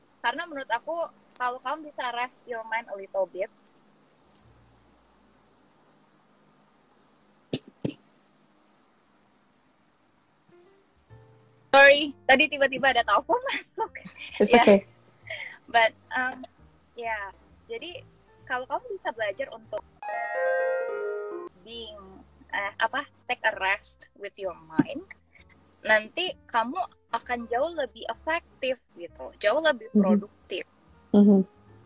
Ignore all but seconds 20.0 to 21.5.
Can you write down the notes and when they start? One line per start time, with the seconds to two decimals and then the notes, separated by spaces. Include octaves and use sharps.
20.03 G#5
20.09 D#5
20.13 F5
20.24 D#5
20.35 C5
20.46 D#5
20.60 A#4
20.81 A#4
20.89 G#4
21.31 F4